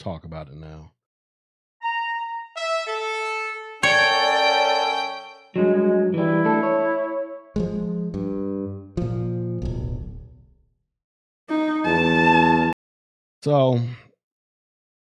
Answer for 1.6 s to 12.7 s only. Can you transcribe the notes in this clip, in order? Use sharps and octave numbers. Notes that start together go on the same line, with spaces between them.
A#5
E5
A4
F#2 C#4 A4 C#5 D5 G5
G2 F#3 G#3
G#3
E3 G3 E4
A3 D4 A4
C#5
F3 F#3 G#3
G2
A#2 F3
D1 B1
D#4
E2 A5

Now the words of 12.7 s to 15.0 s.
So